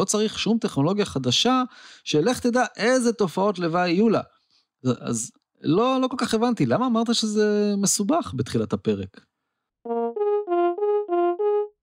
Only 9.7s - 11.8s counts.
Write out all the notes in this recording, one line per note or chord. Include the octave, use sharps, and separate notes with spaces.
A#3
G#4
F4
G#4
F4
G#4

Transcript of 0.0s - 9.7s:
צריך שום טכנולוגיה חדשה, שלך תדע איזה תופעות לוואי יהיו לה. אז לא, לא כל כך הבנתי, למה אמרת שזה מסובך בתחילת הפרק?